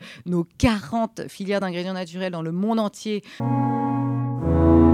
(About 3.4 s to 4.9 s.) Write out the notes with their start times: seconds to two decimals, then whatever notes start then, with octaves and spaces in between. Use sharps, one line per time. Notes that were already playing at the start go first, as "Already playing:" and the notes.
Already playing: B2 A#3 C#4
4.40 E2 C#3 E3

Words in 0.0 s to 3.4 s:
nos 40 filières d'ingrédients naturels dans le monde entier